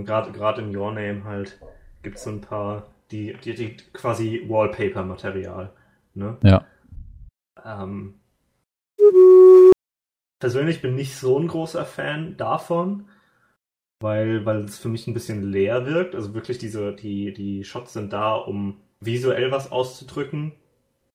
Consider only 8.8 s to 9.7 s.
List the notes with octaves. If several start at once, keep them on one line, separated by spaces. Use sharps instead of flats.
G#4
F#4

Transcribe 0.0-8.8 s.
Gerade in Your Name halt gibt es so ein paar, die, die, die quasi Wallpaper-Material. Ne? Ja. Ähm,